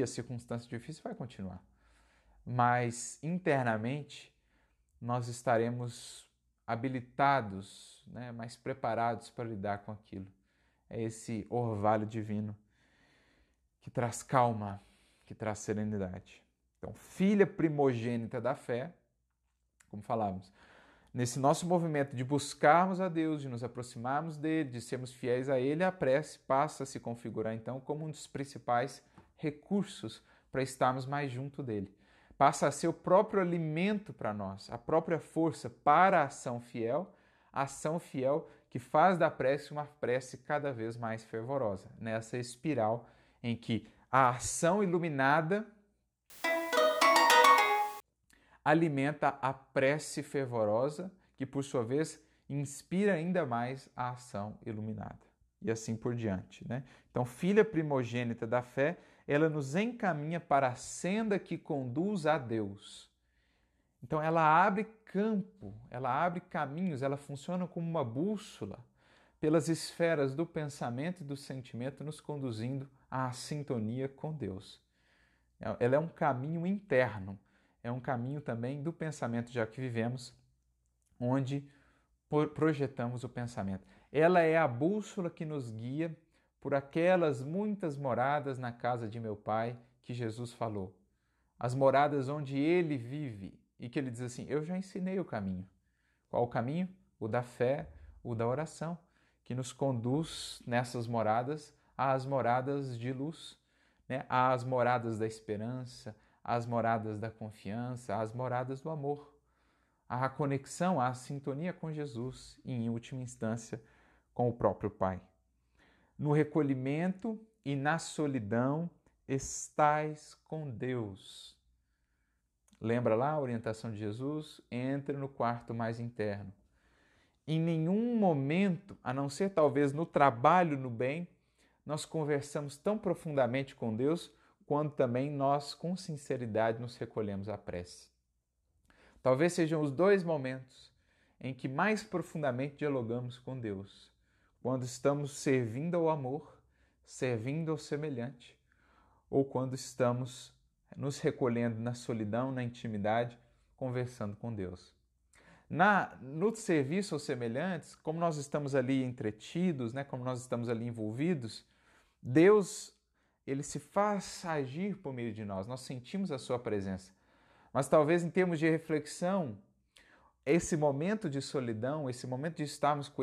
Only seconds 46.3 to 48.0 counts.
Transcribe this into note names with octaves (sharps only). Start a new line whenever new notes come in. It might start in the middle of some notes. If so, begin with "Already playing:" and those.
E4
B4
D#5
E4 C#6
A#5
B4 D#5 A#5
C#6
G#4